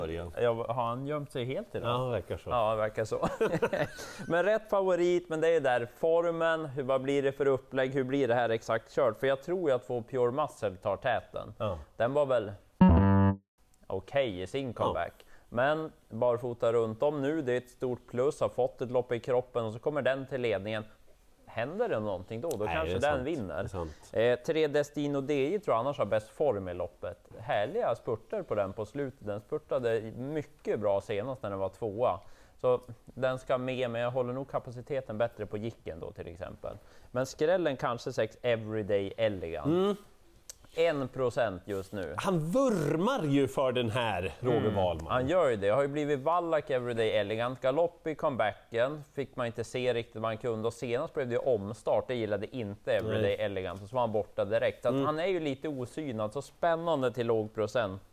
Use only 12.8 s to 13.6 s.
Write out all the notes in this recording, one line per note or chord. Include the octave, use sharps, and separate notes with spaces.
F#3
E2
G2